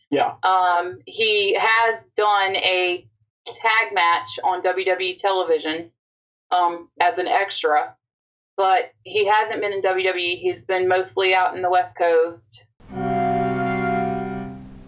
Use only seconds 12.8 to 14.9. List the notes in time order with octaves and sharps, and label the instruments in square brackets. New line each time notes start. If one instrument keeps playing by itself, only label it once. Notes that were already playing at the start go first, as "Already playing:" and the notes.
[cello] C3 G3 [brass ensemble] F#4 F5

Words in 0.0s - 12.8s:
Yeah. Um, he has done a tag match on WWE television um, as an extra, but he hasn't been in WWE. He's been mostly out in the West Coast,